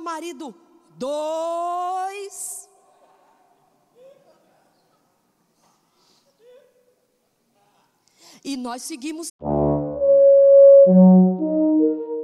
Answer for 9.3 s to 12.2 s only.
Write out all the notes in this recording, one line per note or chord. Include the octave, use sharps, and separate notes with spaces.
D2
C#5
F#3
D#4
A#4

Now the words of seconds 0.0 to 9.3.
marido, dois. E nós seguimos